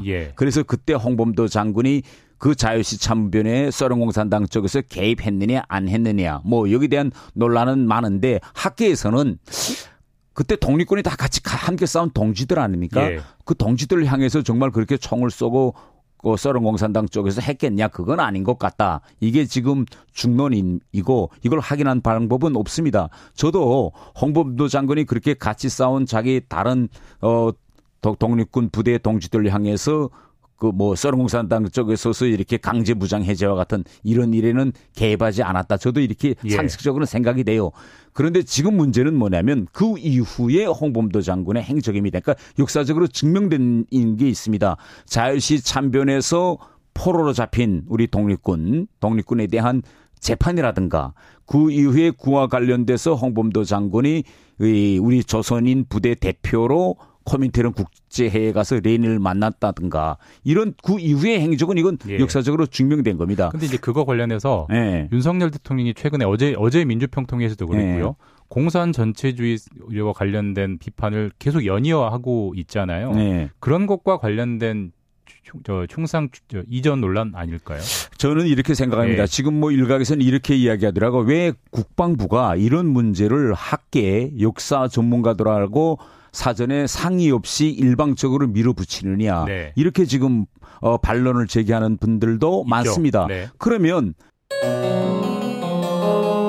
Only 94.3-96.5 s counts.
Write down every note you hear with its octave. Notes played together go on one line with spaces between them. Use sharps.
C#5
B2 D5
F#3
C#2
B3
B3
F3
F3 D5
G#3
G#3